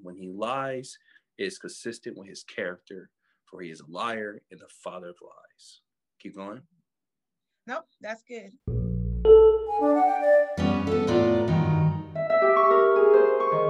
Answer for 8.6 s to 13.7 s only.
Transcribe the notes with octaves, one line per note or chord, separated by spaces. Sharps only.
A#1
A4
G#5
D4
F#5
G5
D5
G3 B3 C#4
B3 A4
A2 B3 F4 D5 A#5
G2 D#3 F#3 D#4
E5
E5
G4
C#6
A#4
G#4
C5
C#6
D#3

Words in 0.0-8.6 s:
When he lies, it's consistent with his character, for he is a liar and the father of lies. Keep going. Nope, that's good.